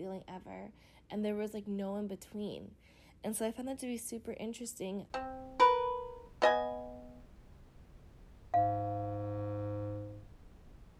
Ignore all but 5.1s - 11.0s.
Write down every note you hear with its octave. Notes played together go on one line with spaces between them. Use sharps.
C4
A#4 B4
B3 D#5 G#5
G#2 F5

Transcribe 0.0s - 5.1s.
feeling ever. And there was like no in between. And so I found that to be super interesting.